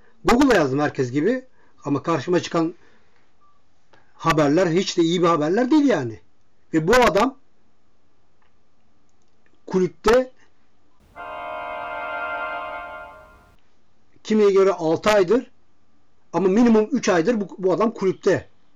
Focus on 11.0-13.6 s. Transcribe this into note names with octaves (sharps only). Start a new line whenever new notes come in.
G#3 B3 D4 D#4 C5 F5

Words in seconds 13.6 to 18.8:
kimiye göre 6 aydır ama minimum 3 aydır bu, bu adam kulüpte.